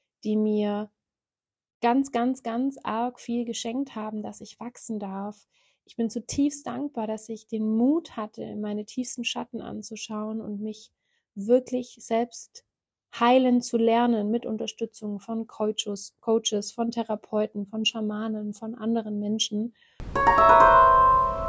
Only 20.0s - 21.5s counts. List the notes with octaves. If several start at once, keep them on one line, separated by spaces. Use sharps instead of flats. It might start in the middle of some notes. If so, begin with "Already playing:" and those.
C#5
A#5
E5
B4
C5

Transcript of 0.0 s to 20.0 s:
die mir ganz, ganz, ganz arg viel geschenkt haben, dass ich wachsen darf. Ich bin zutiefst dankbar, dass ich den Mut hatte, meine tiefsten Schatten anzuschauen und mich wirklich selbst heilen zu lernen mit Unterstützung von Coaches, Coaches, von Therapeuten, von Schamanen, von anderen Menschen.